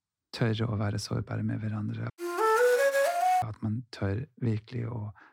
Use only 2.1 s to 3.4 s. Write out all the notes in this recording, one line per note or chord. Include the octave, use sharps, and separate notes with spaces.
F4
A4
B4
C#5
C#5
F5
F#5